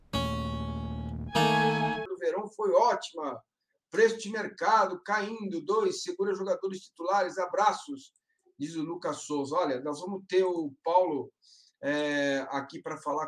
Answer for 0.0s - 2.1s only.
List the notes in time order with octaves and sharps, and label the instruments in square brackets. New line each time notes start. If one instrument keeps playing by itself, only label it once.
[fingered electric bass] D#2 A#2 A3 [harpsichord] C#4
[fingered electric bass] D#3 [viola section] A3 G#5 [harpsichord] A#3 D#4 A5